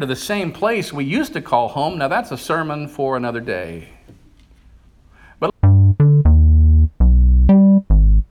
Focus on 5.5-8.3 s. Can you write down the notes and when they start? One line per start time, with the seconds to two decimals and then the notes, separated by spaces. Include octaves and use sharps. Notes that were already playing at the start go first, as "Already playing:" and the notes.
5.63 G2
6.00 D3
6.25 D#2
7.00 B1
7.49 G3
7.90 G#1